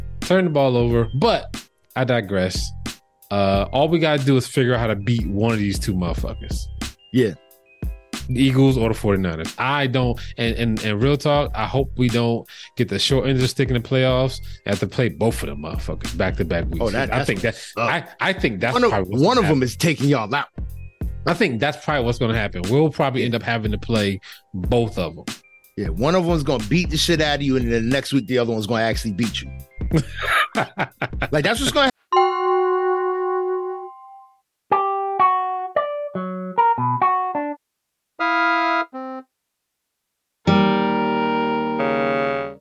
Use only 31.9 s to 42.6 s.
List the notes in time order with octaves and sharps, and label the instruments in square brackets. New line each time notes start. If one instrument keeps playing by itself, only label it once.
[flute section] F#4 [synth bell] G5 C6
[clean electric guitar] G4
F#4
D5
F#3
A#4
B2
F#4
D4
[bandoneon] E4 E5 F5 D#6 F6
C4
[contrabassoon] D#2 [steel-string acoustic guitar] G3 [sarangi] A#4
[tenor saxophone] C#3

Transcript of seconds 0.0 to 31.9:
turning the ball over. But I digress. Uh, all we gotta do is figure out how to beat one of these two motherfuckers. Yeah. Eagles or the 49ers. I don't and, and and real talk, I hope we don't get the short end of the stick in the playoffs. and have to play both of them motherfuckers back to back weeks. Oh, that- I think that I, I think that's one of one of them is taking y'all out. I think that's probably what's going to happen. We'll probably end up having to play both of them. Yeah, one of them's gonna beat the shit out of you, and then the next week the other one's gonna actually beat you. Like that's what's gonna